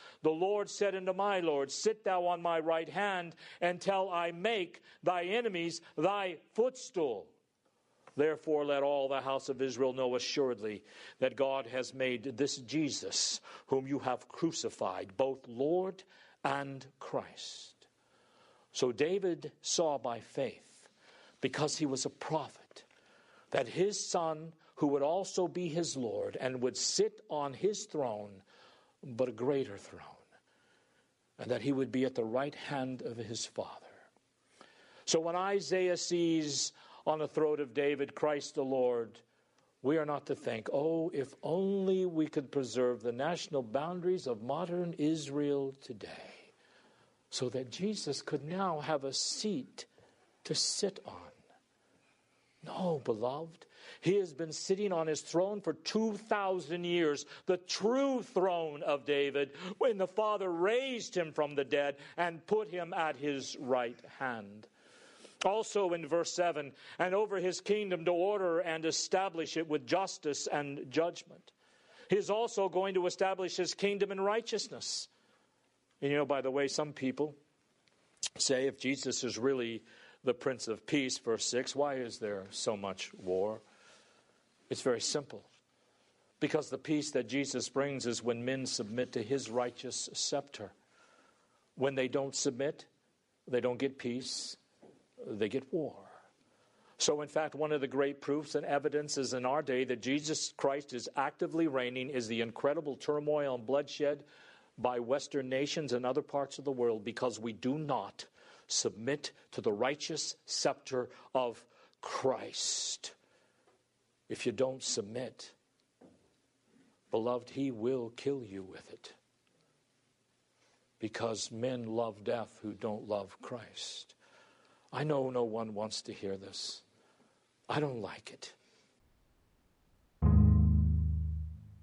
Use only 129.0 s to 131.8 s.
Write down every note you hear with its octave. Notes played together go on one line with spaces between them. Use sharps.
D#2 G#2 G#3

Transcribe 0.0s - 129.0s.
The Lord said unto my Lord, Sit thou on my right hand until I make thy enemies thy footstool. Therefore, let all the house of Israel know assuredly that God has made this Jesus, whom you have crucified, both Lord and Christ. So David saw by faith, because he was a prophet, that his son, who would also be his Lord and would sit on his throne, but a greater throne, and that he would be at the right hand of his Father. So when Isaiah sees on the throat of David, Christ the Lord, we are not to think, oh, if only we could preserve the national boundaries of modern Israel today, so that Jesus could now have a seat to sit on. No, beloved. He has been sitting on his throne for 2,000 years, the true throne of David, when the Father raised him from the dead and put him at his right hand. Also in verse 7 and over his kingdom to order and establish it with justice and judgment. He is also going to establish his kingdom in righteousness. And you know, by the way, some people say if Jesus is really the Prince of Peace, verse 6, why is there so much war? It's very simple. Because the peace that Jesus brings is when men submit to his righteous scepter. When they don't submit, they don't get peace they get war. So, in fact, one of the great proofs and evidences in our day that Jesus Christ is actively reigning is the incredible turmoil and bloodshed by Western nations and other parts of the world because we do not submit to the righteous scepter of Christ. If you don't submit, beloved, He will kill you with it because men love death who don't love Christ. I know no one wants to hear this. I don't like it.